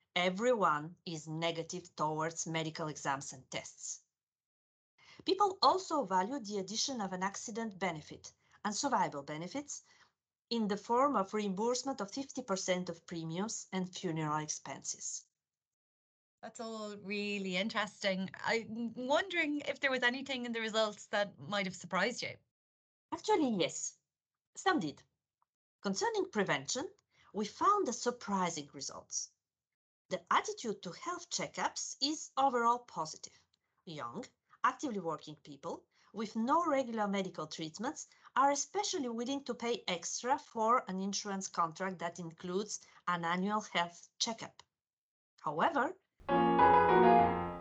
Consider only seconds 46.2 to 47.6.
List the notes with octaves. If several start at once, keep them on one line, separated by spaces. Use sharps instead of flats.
F3 A#3 C#4
F2 G#4 B4
G#4 B4
F3 A#3 F#4 A#4
F4 G#4
F2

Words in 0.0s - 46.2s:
everyone is negative towards medical exams and tests. People also value the addition of an accident benefit and survival benefits in the form of reimbursement of 50% of premiums and funeral expenses. That's all really interesting. I'm wondering if there was anything in the results that might have surprised you. Actually, yes, some did. Concerning prevention, we found surprising results. The attitude to health checkups is overall positive. Young, actively working people with no regular medical treatments are especially willing to pay extra for an insurance contract that includes an annual health checkup. However,